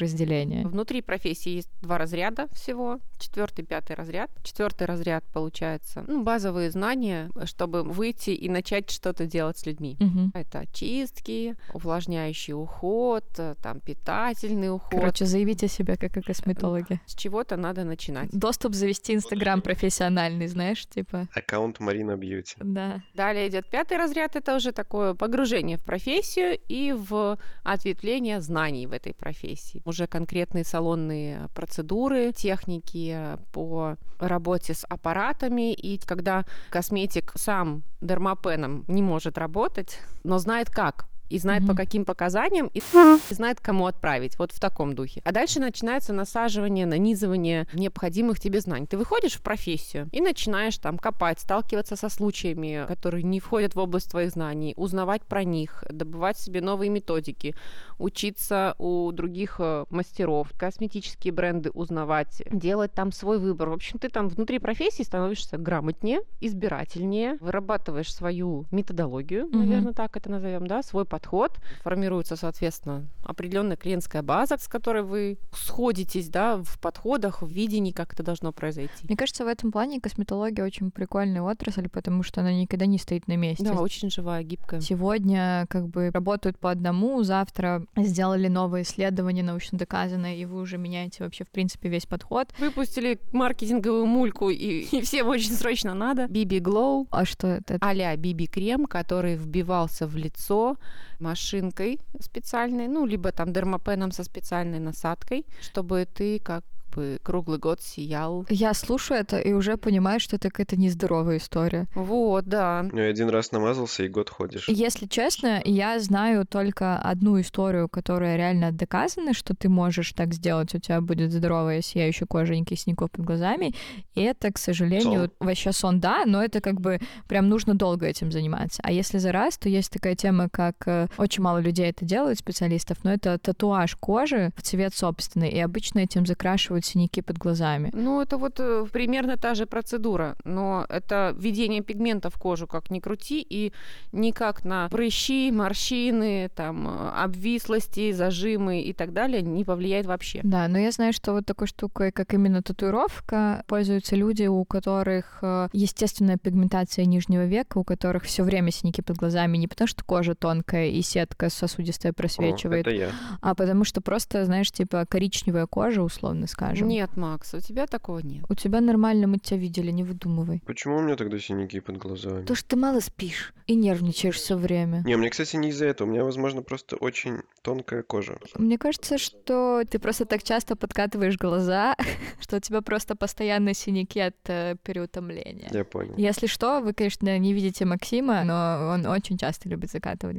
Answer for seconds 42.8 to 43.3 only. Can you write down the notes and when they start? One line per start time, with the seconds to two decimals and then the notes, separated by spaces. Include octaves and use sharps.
42.94 F4
43.03 D#4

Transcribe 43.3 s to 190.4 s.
знает, кому отправить. Вот в таком духе. А дальше начинается насаживание, нанизывание необходимых тебе знаний. Ты выходишь в профессию и начинаешь там копать, сталкиваться со случаями, которые не входят в область твоих знаний, узнавать про них, добывать себе новые методики, учиться у других э, мастеров, косметические бренды узнавать, делать там свой выбор. В общем, ты там внутри профессии становишься грамотнее, избирательнее, вырабатываешь свою методологию, Мгм. наверное, так это назовем, да, свой подход. Формируется, соответственно, определенная клиентская база, с которой вы сходитесь, да, в подходах, в видении, как это должно произойти. Мне кажется, в этом плане косметология очень прикольная отрасль, потому что она никогда не стоит на месте. Да, очень живая, гибкая. Сегодня как бы работают по одному, завтра сделали новое исследование научно доказанное, и вы уже меняете вообще, в принципе, весь подход. Выпустили маркетинговую мульку, и, и всем очень срочно надо. BB Glow, А что это? а-ля BB-крем, который вбивался в лицо машинкой специальной, ну, либо там дермопеном со специальной насадкой, чтобы ты как бы круглый год сиял. Я слушаю это и уже понимаю, что это какая-то нездоровая история. Вот, да. Ну, и один раз намазался, и год ходишь. Если честно, я знаю только одну историю, которая реально доказана, что ты можешь так сделать, у тебя будет здоровая сияющая кожа, никаких синяков под глазами. И это, к сожалению, Сон. вообще сон, да, но это как бы прям нужно долго этим заниматься. А если за раз, то есть такая тема, как э, очень мало людей это делают, специалистов, но это татуаж кожи в цвет собственный, и обычно этим закрашивают синяки под глазами. Ну, это вот э, примерно та же процедура, но это введение пигмента в кожу, как ни крути, и никак на прыщи, морщины, там, э, обвислости, зажимы и так далее не повлияет вообще. Да, но я знаю, что вот такой штукой, как именно татуировка, пользуются люди, у которых э, естественная пигментация нижнего века, у которых все время синяки под глазами, не потому что кожа тонкая и сетка сосудистая О, просвечивает, это я. а потому что просто, знаешь, типа коричневая кожа, условно скажем. Нет, Макс, у тебя такого нет. У тебя нормально, мы тебя видели, не выдумывай. Почему у меня тогда синяки под глазами? То, что ты мало спишь и нервничаешь все время. Не, мне, кстати, не из-за этого. У меня, возможно, просто очень тонкая кожа. Мне кажется, что ты просто так часто подкатываешь глаза, что у тебя просто постоянно синяки от э, переутомления. Я понял. Если что, вы, конечно, не видите Максима, но он очень часто любит закатывать